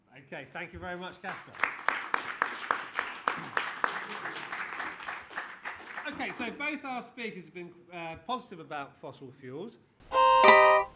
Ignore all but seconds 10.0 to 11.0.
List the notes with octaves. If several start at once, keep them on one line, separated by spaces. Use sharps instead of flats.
C5 A#5
G4 D#5 B5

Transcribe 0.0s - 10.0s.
Okay, thank you very much, Caspar. Okay, so both our speakers have been uh, positive about fossil fuels.